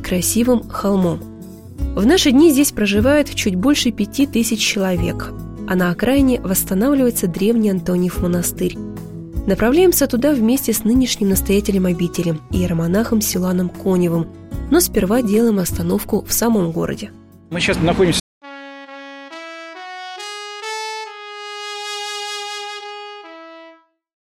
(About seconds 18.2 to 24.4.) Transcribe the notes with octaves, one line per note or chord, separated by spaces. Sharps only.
C#4
C#4
E4
F#4
G#4
A4
G#4
G#4
E4